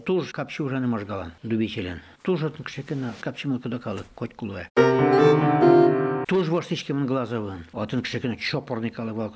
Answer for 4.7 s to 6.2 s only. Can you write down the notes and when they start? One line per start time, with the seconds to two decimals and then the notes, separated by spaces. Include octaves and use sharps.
4.77 C3 A#4
4.99 D3
5.13 G4
5.19 D#3 A4
5.41 D3
5.62 C3 F4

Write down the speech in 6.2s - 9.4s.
Туж ворстички мын глазовын. От он кшекина чопорный калы вал.